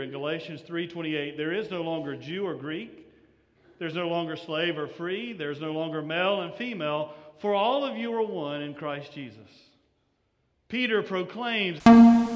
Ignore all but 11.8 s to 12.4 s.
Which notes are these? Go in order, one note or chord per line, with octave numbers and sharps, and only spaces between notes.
A#3